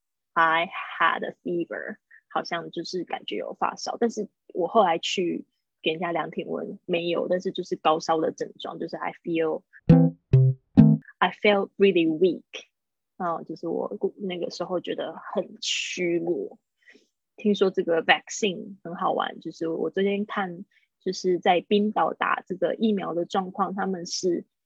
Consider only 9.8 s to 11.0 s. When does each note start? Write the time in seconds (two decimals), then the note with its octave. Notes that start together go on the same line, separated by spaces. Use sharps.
9.89 E3 C4
10.33 C3
10.77 D#3 A3 C4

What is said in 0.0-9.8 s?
I had a fever，好像就是感觉有发烧，但是我后来去 给人家量体温没有，但是就是高烧的症状，就是 I feel